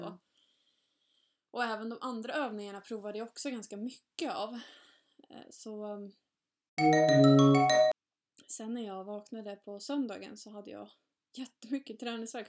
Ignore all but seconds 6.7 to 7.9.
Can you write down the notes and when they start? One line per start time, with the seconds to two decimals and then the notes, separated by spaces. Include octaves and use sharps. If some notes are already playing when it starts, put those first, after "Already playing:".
6.78 D#3 F#5
6.93 D#5
7.08 C#3 D#5
7.24 E6
7.39 C#6
7.55 F#5
7.70 D#5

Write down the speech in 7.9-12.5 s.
sen när jag vaknade på söndagen så hade jag jättemycket träningsvärk.